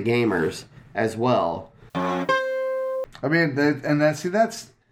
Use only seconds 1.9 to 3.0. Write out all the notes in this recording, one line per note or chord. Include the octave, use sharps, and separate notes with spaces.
F2
C5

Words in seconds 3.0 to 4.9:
I mean, that, and that see that's